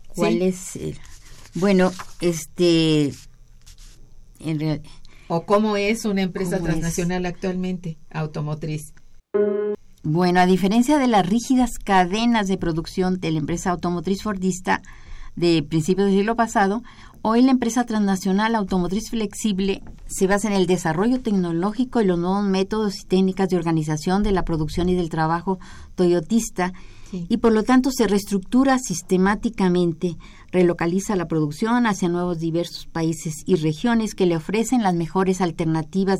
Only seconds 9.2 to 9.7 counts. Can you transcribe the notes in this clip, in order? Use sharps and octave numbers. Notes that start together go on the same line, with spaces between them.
G#3